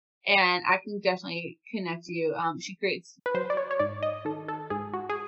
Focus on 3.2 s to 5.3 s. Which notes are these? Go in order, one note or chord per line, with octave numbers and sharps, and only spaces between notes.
B4
F#3 C5
D5
C#5
C#5
G#2 D5
D#5
D#3 A4
A4
G#2 G#4
F#4
G#4